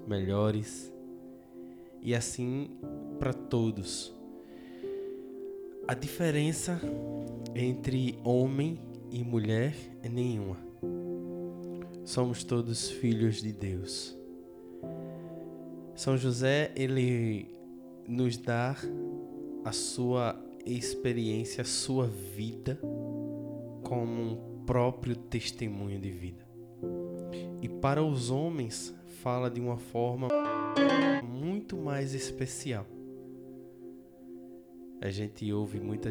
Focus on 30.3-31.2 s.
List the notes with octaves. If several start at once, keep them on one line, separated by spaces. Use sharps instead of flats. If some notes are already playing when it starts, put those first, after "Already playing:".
Already playing: D4
A2
E3 C#4
C4
C#4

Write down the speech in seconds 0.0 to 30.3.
melhores e assim para todos. A diferença entre homem e mulher é nenhuma. Somos todos filhos de Deus. São José, ele nos dá a sua experiência, a sua vida como um próprio testemunho de vida. E para os homens, fala de uma forma